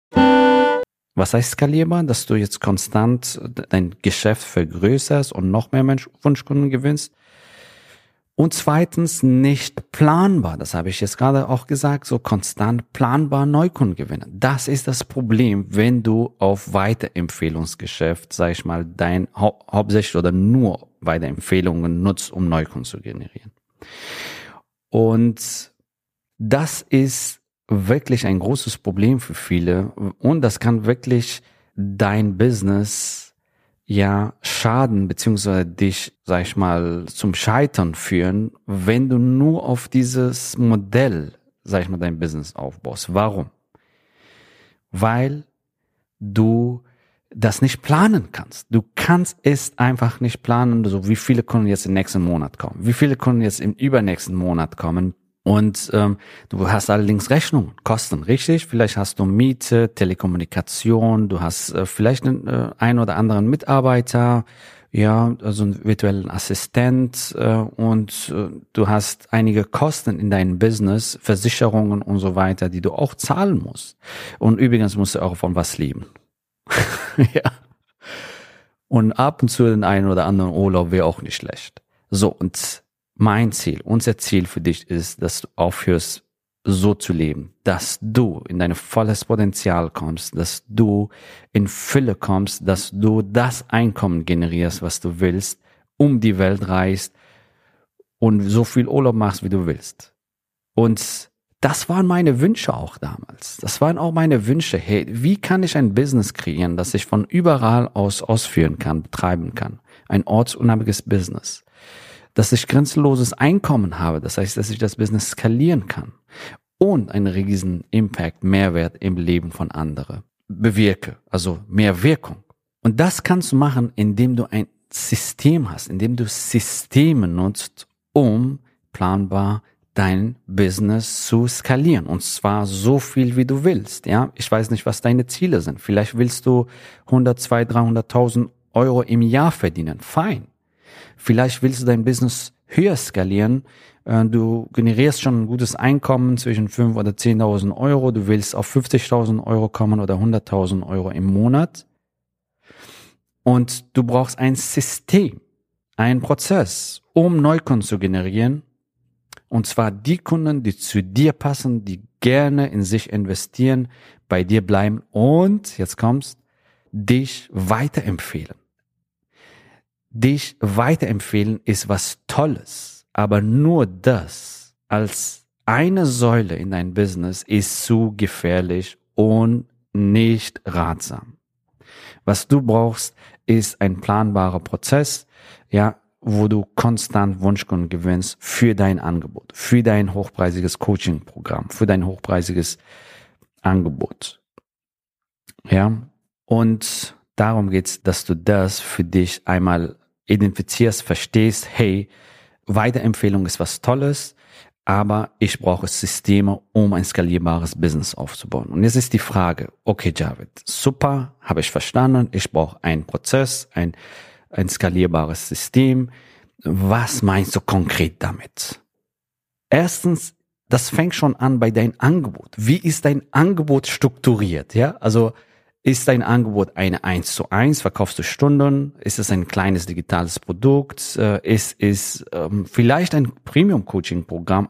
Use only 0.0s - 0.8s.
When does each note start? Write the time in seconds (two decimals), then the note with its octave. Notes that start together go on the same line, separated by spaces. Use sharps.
0.16 C4 D4 B4